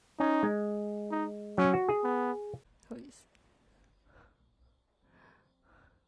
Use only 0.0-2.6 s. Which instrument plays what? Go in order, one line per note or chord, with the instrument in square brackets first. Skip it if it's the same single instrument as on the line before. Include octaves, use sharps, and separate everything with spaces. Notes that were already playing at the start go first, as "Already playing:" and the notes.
[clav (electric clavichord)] C#4 [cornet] D#4
[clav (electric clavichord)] G#3
[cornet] D#4
[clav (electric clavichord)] F#3 [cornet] C#4
[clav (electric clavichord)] F#4
G#4
[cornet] B3